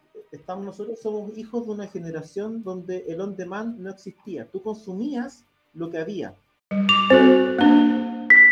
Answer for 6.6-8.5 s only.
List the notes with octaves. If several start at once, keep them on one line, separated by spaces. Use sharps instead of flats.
G3
D6 F7
C4 F#4 A4 C5
A#3 D4
B6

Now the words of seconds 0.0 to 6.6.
estamos, nosotros somos hijos de una generación donde el on-demand no existía. Tú consumías lo que había.